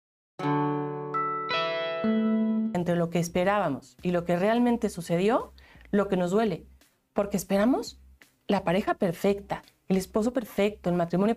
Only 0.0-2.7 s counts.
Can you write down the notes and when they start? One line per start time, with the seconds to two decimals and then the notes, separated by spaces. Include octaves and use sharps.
0.39 D3 F#3
1.14 E6 B6
1.51 B4 E5
2.04 A3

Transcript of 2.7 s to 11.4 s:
entre lo que esperábamos y lo que realmente sucedió lo que nos duele. Porque esperamos la pareja perfecta, el esposo perfecto, el matrimonio